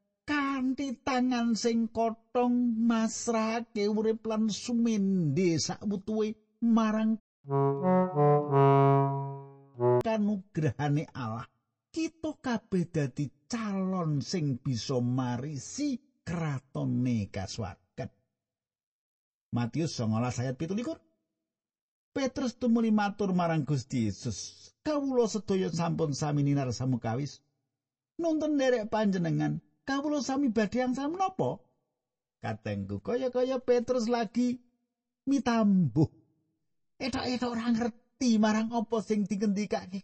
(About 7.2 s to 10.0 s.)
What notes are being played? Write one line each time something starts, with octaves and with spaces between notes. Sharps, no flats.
C#3
F#3
D3
C#3
B2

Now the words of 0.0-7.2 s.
kanthi tangan sing kotong masrahake urip lan sumende sakwutuhe marang